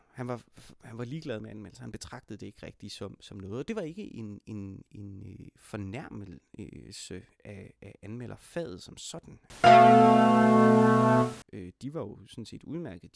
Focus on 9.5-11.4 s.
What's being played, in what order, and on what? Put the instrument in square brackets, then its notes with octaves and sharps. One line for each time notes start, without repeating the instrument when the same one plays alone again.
[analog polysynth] B2 A3 [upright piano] F5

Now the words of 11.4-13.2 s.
Øh, de var jo sådan set udmærket.